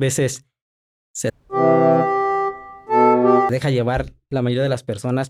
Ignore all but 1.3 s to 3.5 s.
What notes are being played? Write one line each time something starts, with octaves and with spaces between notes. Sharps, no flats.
C3 E3 G4
B2 A4
G4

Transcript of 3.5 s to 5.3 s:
deja llevar la mayoría de las personas